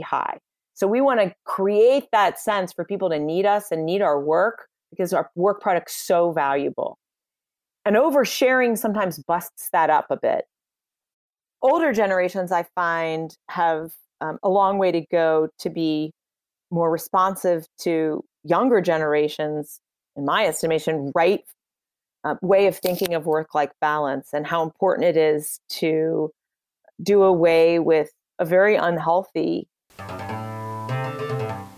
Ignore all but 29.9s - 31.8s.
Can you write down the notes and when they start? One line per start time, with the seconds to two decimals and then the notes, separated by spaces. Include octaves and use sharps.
29.99 G2
30.09 F#2
30.19 G2
30.29 A2
30.89 C3
31.04 D3
31.19 D3
31.29 C3
31.39 A2
31.49 G2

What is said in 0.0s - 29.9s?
high. So we want to create that sense for people to need us and need our work because our work product's so valuable. And oversharing sometimes busts that up a bit. Older generations, I find, have um, a long way to go to be more responsive to younger generations, in my estimation, right uh, way of thinking of work life balance and how important it is to do away with a very unhealthy